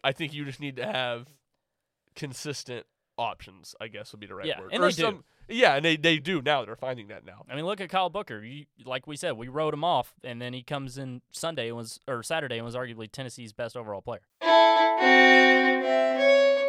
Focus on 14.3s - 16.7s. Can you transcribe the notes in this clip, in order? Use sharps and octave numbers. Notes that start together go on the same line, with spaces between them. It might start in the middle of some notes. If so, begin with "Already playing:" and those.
E4 A4
C4 F#4
C4 E5
C#5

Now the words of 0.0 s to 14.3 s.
I think you just need to have consistent options. I guess would be the right Yeah, word. and Or they do. Yeah, and they they do now. They're finding that now. I mean, look at Kyle Booker. You, like we said, we wrote him off, and then he comes in Sunday and was or Saturday and was arguably Tennessee's best overall player.